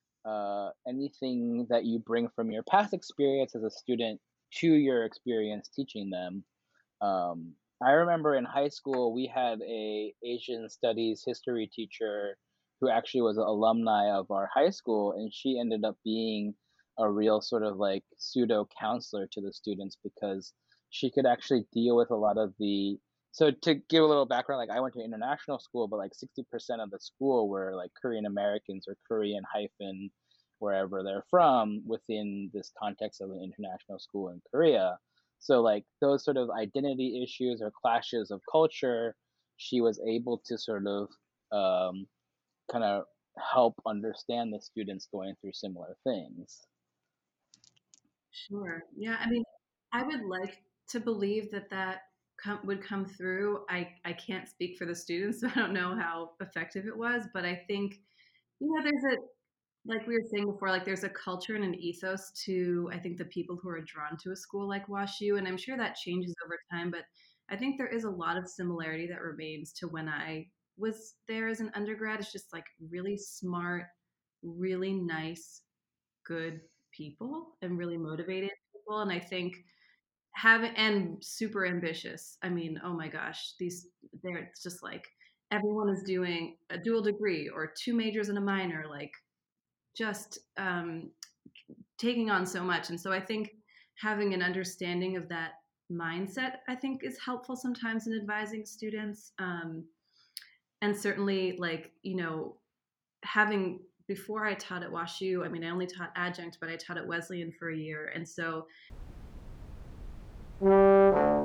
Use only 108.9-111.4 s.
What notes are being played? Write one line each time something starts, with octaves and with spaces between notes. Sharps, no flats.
G3
D2